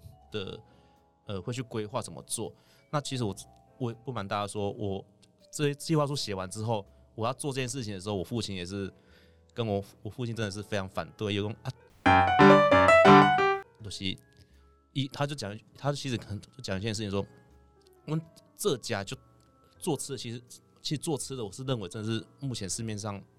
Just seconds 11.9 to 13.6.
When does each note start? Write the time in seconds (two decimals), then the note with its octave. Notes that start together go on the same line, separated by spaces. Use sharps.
12.06 F#2 G5
12.27 F#5
12.39 D3 G3
12.50 D5
12.71 F#2 D5
12.88 E5
13.05 D3 G3 F#5
13.22 F#5
13.38 G4